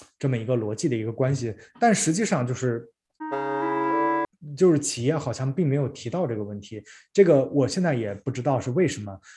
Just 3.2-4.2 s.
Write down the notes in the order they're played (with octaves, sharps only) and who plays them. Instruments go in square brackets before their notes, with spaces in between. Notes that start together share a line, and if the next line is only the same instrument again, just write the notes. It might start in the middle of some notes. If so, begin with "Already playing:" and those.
Already playing: [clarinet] D#4
[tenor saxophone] C#3
[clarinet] E4
[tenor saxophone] D3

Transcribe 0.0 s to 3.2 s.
这么一个逻辑的一个关系，但实际上就是。